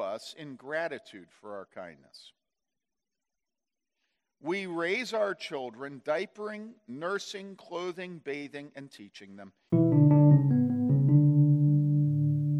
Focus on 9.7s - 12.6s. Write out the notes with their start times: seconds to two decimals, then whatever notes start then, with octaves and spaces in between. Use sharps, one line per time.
9.72 B2 E3 E4
9.92 D3 D4
10.11 D3 G3 D4
10.31 C#3 C#4
10.50 A2 B3
10.70 B3
10.89 C#3 G3 C#4
11.09 D3 D4
11.28 C#3
11.67 G3
12.06 A2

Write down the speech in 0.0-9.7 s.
us in gratitude for our kindness. We raise our children, diapering, nursing, clothing, bathing, and teaching them.